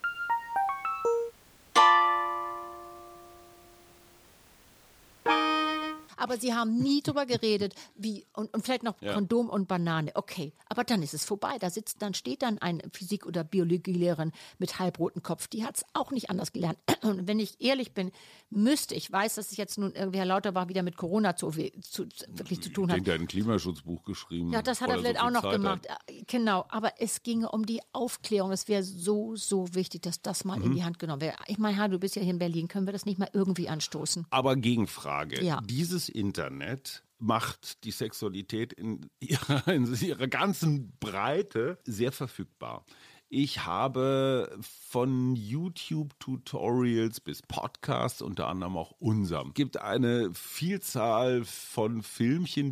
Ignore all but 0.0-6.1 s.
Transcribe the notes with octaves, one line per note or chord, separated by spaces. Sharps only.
F6
A#5
G5
C#6
E6
A#4
F4 D5 A5 B5
D#4 A#4 D#5 G#5 D6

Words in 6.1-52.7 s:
Aber sie haben nie drüber geredet, wie, und, und vielleicht noch Ja. Kondom und Banane. Okay. Aber dann ist es vorbei. Da sitzt, dann steht dann ein Physik- oder Biologielehrerin mit halbrotem Kopf. Die hat es auch nicht anders gelernt. Und wenn ich ehrlich bin, müsste, ich weiß, dass es jetzt nun irgendwie Herr Lauterbach wieder mit Corona zu, zu, wirklich zu tun Ich hat. der hat ein Klimaschutzbuch geschrieben. Ja, das hat er vielleicht so auch noch Zeit gemacht. Hat. Genau, aber es ginge um die Aufklärung. Es wäre so, so wichtig, dass das mal Mhm. in die Hand genommen wäre. Ich meine, ha, du bist ja hier in Berlin. Können wir das nicht mal irgendwie anstoßen? Aber Gegenfrage. Ja. Dieses Internet macht die Sexualität in ihrer, in ihrer ganzen Breite sehr verfügbar. Ich habe von YouTube-Tutorials bis Podcasts, unter anderem auch unserem, gibt eine Vielzahl von Filmchen,